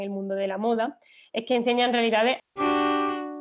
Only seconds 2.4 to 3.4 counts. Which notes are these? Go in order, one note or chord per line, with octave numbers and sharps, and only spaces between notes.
D4 F#4 G4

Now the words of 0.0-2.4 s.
en el mundo de la moda, es que enseñan realidades